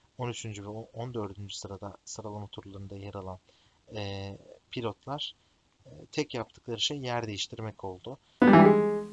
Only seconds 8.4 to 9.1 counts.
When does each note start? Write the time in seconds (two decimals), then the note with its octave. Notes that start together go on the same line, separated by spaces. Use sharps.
8.42 B3
8.47 G3
8.53 E3
8.59 G3
8.65 G#3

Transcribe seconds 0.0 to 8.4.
13. ve 14. sırada sıralama turlarında yer alan e, pilotlar e, tek yaptıkları şey yer değiştirmek oldu.